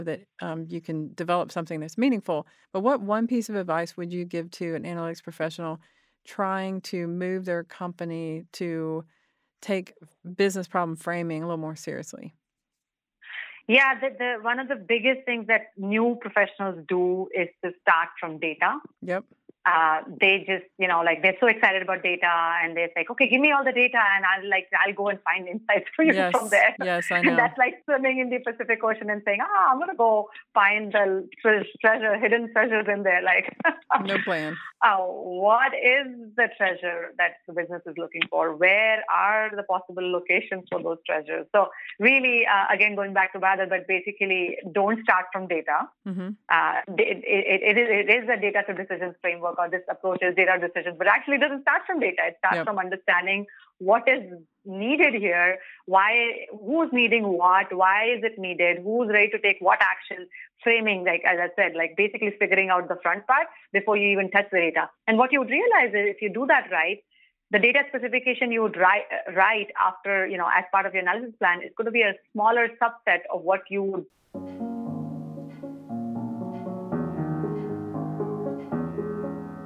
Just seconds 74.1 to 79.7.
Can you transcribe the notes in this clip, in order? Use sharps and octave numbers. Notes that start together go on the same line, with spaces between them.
F#2
A#3
G#1
G#1
C#4
C#4
A#2
B1
F#3
F#3
E2
D#3
G#3
G#2
G#1
G#3
C#4
E2
G#3
C#4